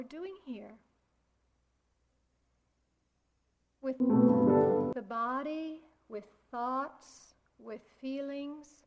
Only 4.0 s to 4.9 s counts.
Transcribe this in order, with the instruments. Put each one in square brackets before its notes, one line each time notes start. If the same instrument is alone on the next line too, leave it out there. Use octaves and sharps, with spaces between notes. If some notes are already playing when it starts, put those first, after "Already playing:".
Already playing: [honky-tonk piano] B3 C4
[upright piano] B2 A3
G2
D3 G3 D4 A4
G2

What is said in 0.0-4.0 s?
doing here. With